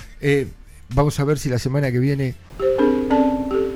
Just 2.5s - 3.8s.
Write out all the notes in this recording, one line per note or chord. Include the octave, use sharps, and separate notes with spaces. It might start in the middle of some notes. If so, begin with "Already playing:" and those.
G4 C5
C4 D4 G#4 A#4
C4 C#4 A4 D5 A5
G4 A4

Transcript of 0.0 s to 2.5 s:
eh, vamos a ver si la semana que viene